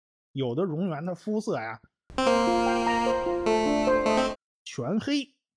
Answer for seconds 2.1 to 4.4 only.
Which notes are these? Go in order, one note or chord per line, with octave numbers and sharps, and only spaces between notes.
C4
A#3 C5
F4
G5
A#5
C5
F4
A3 A4
D4
C5
A3 D#5
C4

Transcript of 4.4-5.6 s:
全黑